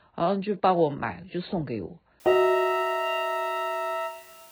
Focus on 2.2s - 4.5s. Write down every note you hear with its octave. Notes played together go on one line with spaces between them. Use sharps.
F#4 D#5 E5 A#5